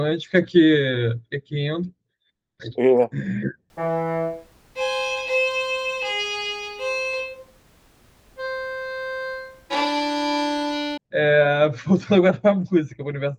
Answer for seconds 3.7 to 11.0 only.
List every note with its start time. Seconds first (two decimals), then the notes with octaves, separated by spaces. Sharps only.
3.78 E3
4.76 C5 G#5
5.28 C5
6.03 G#4
6.79 C5
8.38 C5
9.71 D4 E4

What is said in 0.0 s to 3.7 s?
a gente fica aqui, aqui indo. É.